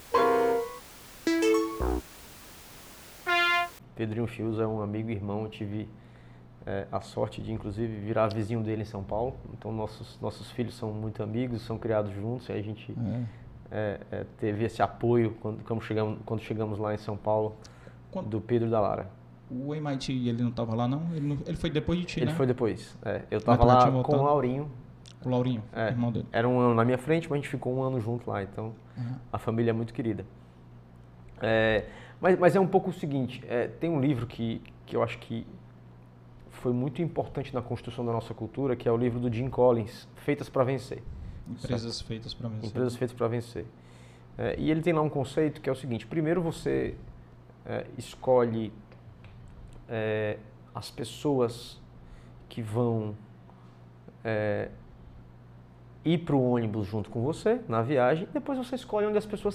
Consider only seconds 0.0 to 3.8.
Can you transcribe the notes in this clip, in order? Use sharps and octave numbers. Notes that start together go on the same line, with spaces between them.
E2 C3 A#4 B4 F5 C6 C#6
E4
A4
C#6
B1
F4